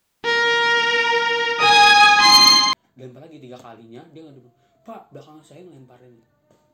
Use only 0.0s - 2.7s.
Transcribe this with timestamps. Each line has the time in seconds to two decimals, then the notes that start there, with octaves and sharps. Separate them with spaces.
0.25 A#4
1.59 G#5 D#6
2.20 C6 C7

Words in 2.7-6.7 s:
dilempar lagi tiga kalinya dia nggak pak belakang saya ngelemparin